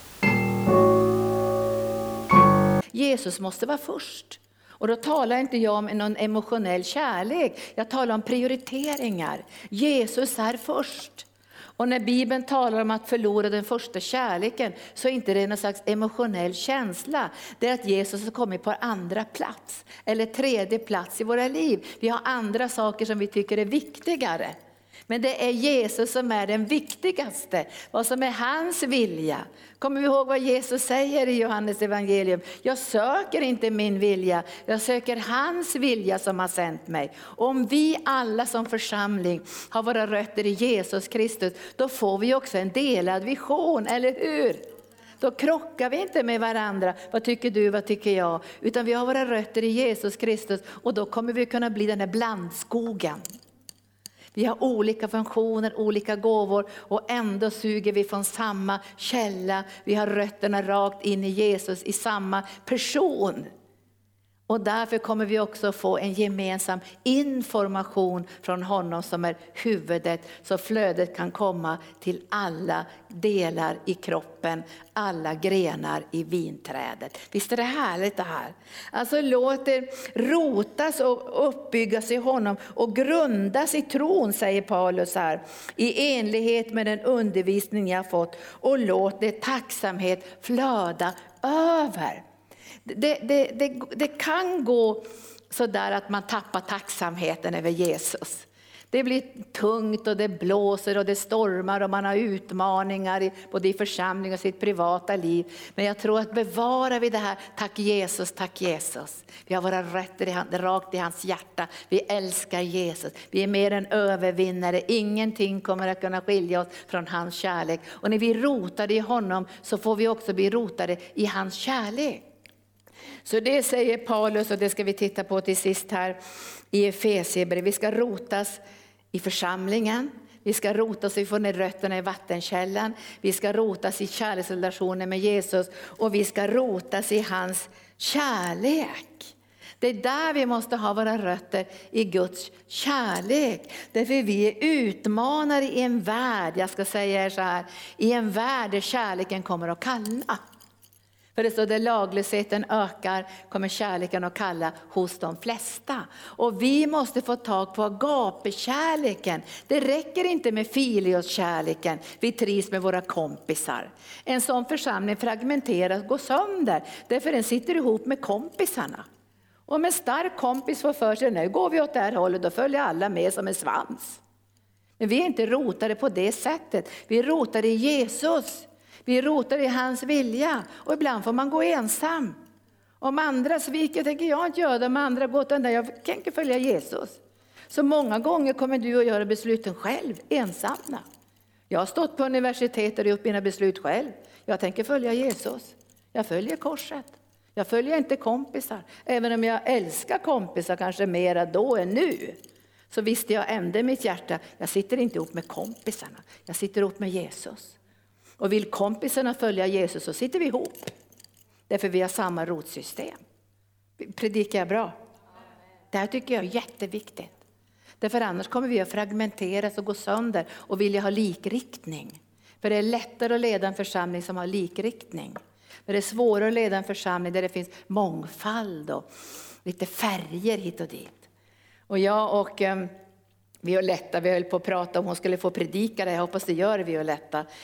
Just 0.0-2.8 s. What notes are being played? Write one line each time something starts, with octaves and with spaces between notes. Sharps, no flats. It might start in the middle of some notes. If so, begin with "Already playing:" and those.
D#1 C7 E7
A1 F#4
G1 C#6 C#7